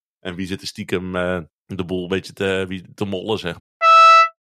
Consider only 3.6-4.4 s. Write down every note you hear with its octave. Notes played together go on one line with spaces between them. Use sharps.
E5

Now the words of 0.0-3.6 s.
En wie zit er stiekem eh, de boel een beetje te, wie, te mollen, zeg